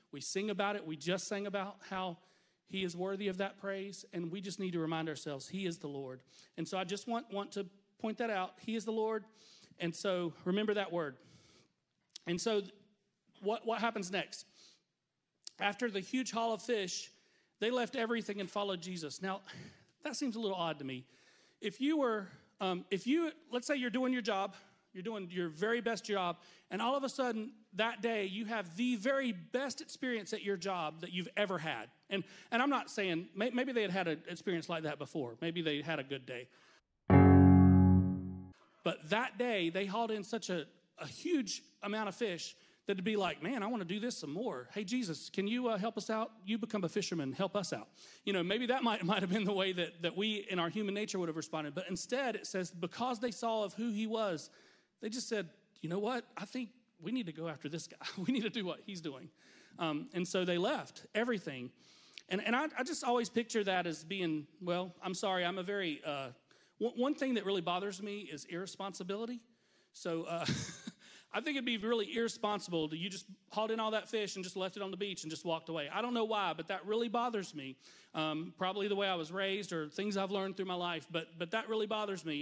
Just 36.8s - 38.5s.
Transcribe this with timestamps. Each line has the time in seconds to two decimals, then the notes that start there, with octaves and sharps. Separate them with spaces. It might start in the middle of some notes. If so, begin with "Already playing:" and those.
37.10 F#2 C#3